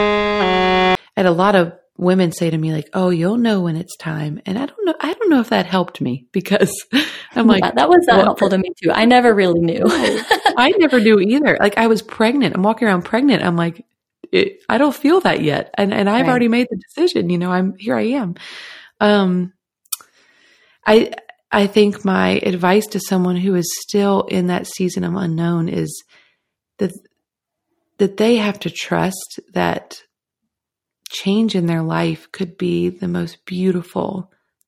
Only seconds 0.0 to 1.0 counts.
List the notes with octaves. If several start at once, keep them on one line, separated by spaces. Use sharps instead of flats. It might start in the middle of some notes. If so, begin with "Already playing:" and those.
Already playing: G#3
F#3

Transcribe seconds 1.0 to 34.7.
and a lot of women say to me like, "Oh, you'll know when it's time," and I don't know. I don't know if that helped me because I'm like, yeah, that was not helpful to me too. I never really knew. I never knew either. Like I was pregnant. I'm walking around pregnant. I'm like, it, I don't feel that yet, and and I've right. already made the decision. You know, I'm here. I am. Um, I I think my advice to someone who is still in that season of unknown is that that they have to trust that change in their life could be the most beautiful